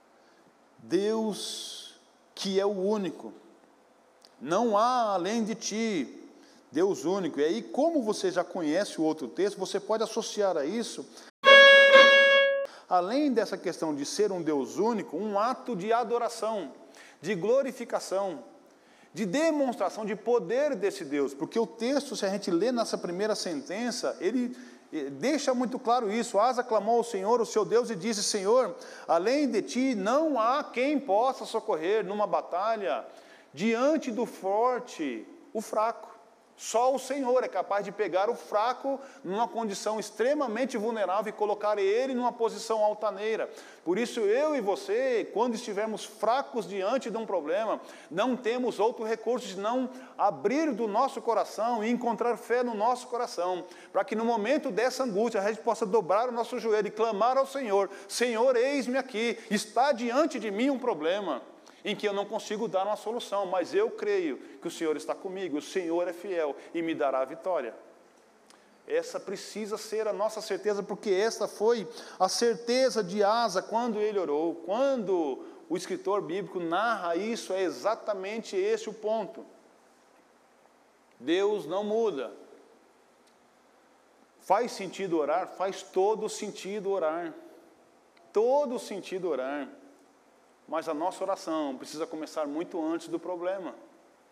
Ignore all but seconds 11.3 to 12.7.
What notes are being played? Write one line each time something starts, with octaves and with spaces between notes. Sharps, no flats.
C#5
C#5